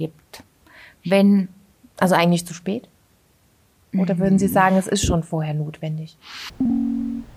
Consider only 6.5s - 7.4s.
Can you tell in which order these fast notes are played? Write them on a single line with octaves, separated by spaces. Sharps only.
C4 A#3 C#4